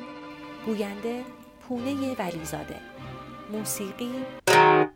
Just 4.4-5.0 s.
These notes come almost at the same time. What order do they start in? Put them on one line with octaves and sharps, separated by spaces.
F#3 G#3 D#3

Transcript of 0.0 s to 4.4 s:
گوینده پونه ولیزاده. موسیقی